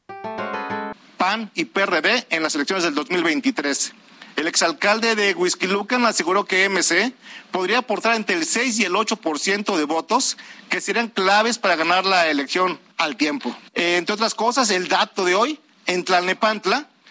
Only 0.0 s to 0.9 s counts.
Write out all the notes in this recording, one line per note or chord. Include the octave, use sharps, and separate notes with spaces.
G4
A3
G#3 C#4 F#4 C5
G#4 A4 B4 D#5
G#3 A4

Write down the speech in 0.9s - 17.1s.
PAN y PRD en las elecciones del 2023. El exalcalde de Huizquilucan aseguró que MC podría aportar entre el 6 y el 8% de votos que serían claves para ganar la elección al tiempo. Entre otras cosas, el dato de hoy, en Tlalnepantla,